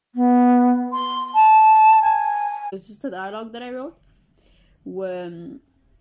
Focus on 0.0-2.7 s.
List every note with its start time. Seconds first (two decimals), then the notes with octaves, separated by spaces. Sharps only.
0.15 B3
0.92 C6
1.34 A5
2.01 G#5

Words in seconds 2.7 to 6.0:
was just a dialogue that I wrote. When